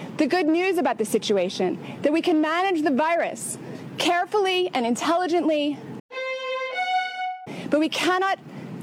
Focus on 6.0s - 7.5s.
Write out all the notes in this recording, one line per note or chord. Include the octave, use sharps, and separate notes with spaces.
C5
F#5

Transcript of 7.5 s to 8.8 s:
but we cannot